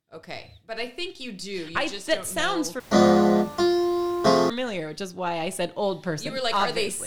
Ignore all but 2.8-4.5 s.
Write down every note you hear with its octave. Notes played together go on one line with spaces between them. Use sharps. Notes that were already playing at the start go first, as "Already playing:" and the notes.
G#2 F3 B3 D4
F4
C3 F3 A3 G#4